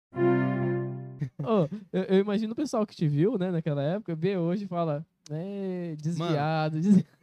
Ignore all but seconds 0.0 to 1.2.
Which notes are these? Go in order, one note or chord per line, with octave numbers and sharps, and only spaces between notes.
C3 G3 F4